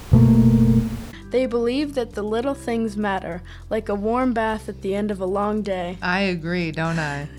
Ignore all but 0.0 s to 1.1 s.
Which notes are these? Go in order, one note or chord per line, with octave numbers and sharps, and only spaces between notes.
F#1 B2 A3 A#3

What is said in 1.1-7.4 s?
They believe that the little things matter, like a warm bath at the end of a long day. I agree, don't I?